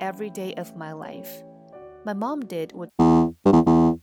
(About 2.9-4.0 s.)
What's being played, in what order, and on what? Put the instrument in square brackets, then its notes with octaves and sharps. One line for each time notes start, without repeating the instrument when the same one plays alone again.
[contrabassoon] E2
G2
E2
E2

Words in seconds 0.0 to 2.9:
every day of my life. My mom did what